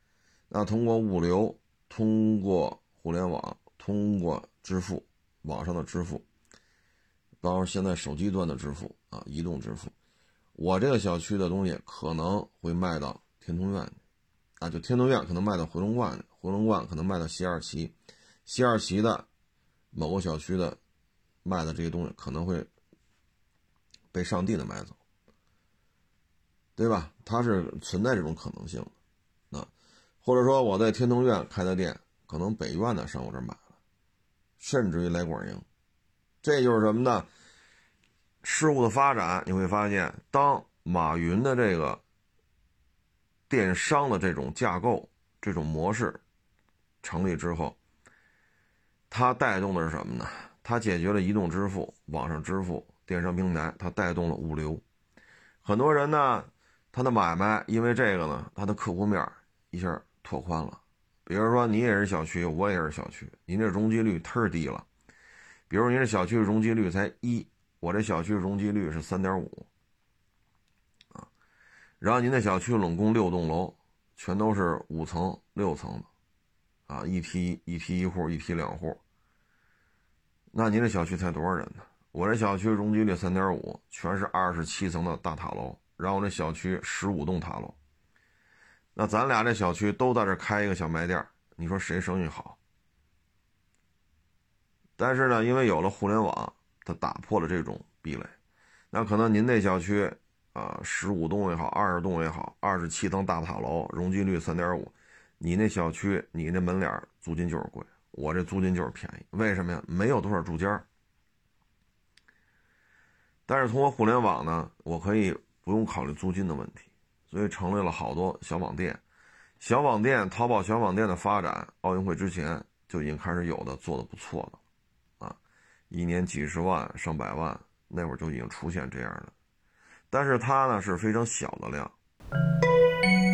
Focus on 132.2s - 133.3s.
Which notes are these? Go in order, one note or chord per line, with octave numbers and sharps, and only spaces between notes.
C#3 E3
B4
F#3 C#7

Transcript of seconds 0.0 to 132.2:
那通过物流，通过互联网，通过支付，网上的支付，包括现在手机端的支付啊，移动支付，我这个小区的东西可能会卖到。天通苑，啊，就天通苑可能卖到回龙观，回龙观可能卖到西二旗，西二旗的某个小区的卖的这些东西可能会被上帝的买走，对吧？它是存在这种可能性的，啊，或者说我在天通苑开的店，可能北苑的上我这儿买了，甚至于来广营，这就是什么呢？事物的发展，你会发现，当马云的这个。电商的这种架构、这种模式成立之后，它带动的是什么呢？它解决了移动支付、网上支付、电商平台，它带动了物流。很多人呢，他的买卖因为这个呢，他的客户面一下拓宽了。比如说，你也是小区，我也是小区，您这容积率忒低了。比如您这小区容积率才一，我这小区容积率是三点五。然后您那小区拢共六栋楼，全都是五层、六层的，啊，一梯一梯一户，一梯两户。那您这小区才多少人呢？我这小区容积率三点五，全是二十七层的大塔楼。然后我这小区十五栋塔楼。那咱俩这小区都在这开一个小卖店，你说谁生意好？但是呢，因为有了互联网，它打破了这种壁垒。那可能您那小区。啊，十五栋也好，二十栋也好，二十七层大塔楼，容积率三点五，你那小区，你那门脸租金就是贵，我这租金就是便宜，为什么呀？没有多少住家但是通过互联网呢，我可以不用考虑租金的问题，所以成立了好多小网店。小网店，淘宝小网店的发展，奥运会之前就已经开始有的，做的不错的，啊，一年几十万、上百万，那会儿就已经出现这样的。但是它呢是非常小的量，